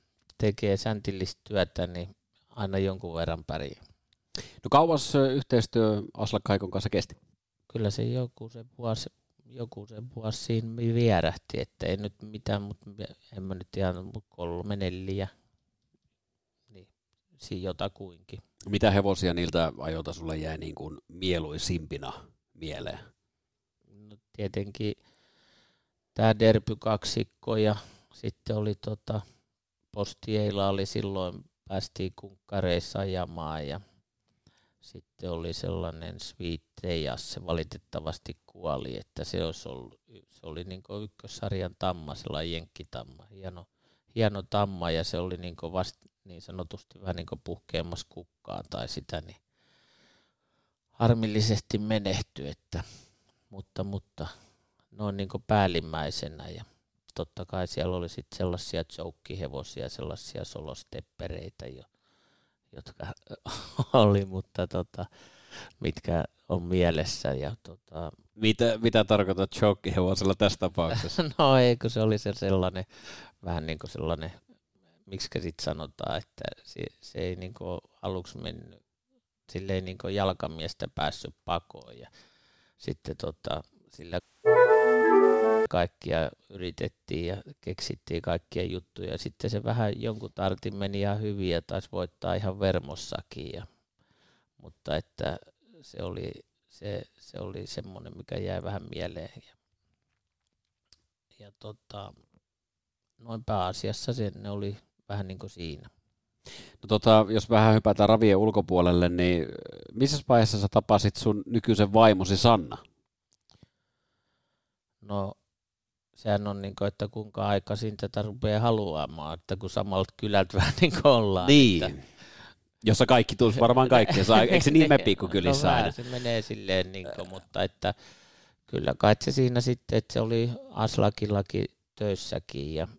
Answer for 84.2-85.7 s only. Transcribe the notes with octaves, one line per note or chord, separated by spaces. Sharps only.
B2 A4
B4
B2 A4
B3
B3 E4
G4
A2 A4
A3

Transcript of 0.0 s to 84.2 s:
tekee säntillistä työtä, niin aina jonkun verran pärjää. No kauas yhteistyö Aslak Kaikon kanssa kesti? Kyllä se joku se vuosi, joku se vuosi siinä vierähti, että ei nyt mitään, mutta en mä nyt ihan kolme neljä, niin siinä jotakuinkin. Mitä hevosia niiltä ajoilta sulle jäi niin kuin mieluisimpina mieleen? No tietenkin tämä Derby kaksikko ja sitten oli tota, Postieila oli silloin, päästiin kunkkareissa ajamaan ja sitten oli sellainen Sweet ja se valitettavasti kuoli, että se, olisi ollut, se oli niin ykkössarjan tamma, sellainen jenkkitamma, hieno, hieno tamma ja se oli niin vasta niin sanotusti vähän niin puhkeamassa kukkaa tai sitä, niin harmillisesti menehtyi, että, mutta, mutta noin niin päällimmäisenä ja totta kai siellä oli sitten sellaisia joukkihevosia, sellaisia solosteppereitä, jo, jotka oli, mutta tota, mitkä on mielessä. Ja, tota, mitä, mitä tarkoitat chokihevosella tässä tapauksessa? no ei, kun se oli se sellainen, vähän niin kuin sellainen, miksi sitten sanotaan, että se, se ei niin kuin aluksi mennyt, sille ei niin kuin jalkamiestä päässyt pakoon ja sitten tota, sillä